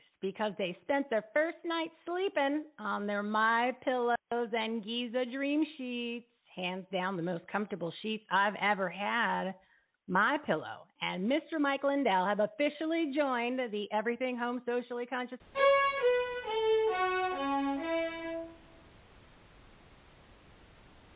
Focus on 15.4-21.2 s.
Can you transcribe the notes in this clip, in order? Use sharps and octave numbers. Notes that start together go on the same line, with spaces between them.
C#5
B4
A4
F#4
C#4
E4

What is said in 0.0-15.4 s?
because they spent their first night sleeping on their My Pillows and Giza Dream Sheets. Hands down the most comfortable sheets I've ever had. My Pillow and Mr. Mike Lindell have officially joined the Everything Home Socially Conscious